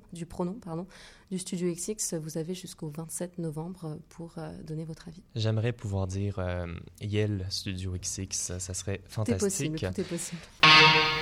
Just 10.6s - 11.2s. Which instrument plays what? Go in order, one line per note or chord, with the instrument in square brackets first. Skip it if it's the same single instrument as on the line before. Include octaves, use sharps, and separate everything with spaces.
[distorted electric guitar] D#3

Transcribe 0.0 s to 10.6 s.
du pronom, pardon, du Studio XX, vous avez jusqu'au 27 novembre pour euh, donner votre avis. J'aimerais pouvoir dire Yale Studio XX, ça serait fantastique. Tout est possible, tout est possible.